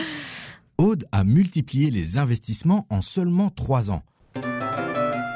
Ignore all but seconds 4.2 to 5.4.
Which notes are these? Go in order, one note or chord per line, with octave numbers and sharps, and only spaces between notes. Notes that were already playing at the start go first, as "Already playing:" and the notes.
C3
B2 D5
A2 C3 E5
D3
C3 E3 F5
D5
B2 D3 E5
B2 F5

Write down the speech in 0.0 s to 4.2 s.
Aude a multiplié les investissements en seulement trois ans.